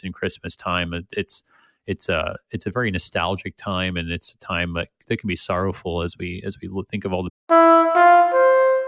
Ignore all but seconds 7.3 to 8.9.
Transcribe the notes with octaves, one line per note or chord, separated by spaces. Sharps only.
E4
F4
C5